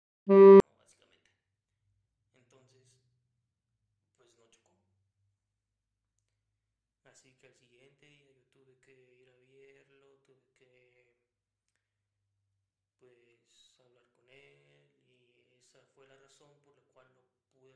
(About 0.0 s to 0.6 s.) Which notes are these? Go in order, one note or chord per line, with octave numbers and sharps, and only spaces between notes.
G3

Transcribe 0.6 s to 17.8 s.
¿no? Básicamente. Entonces, pues no chocó. Así que al siguiente día yo tuve que ir a verlo, tuve que pues hablar con él y esa fue la razón por la cual no pude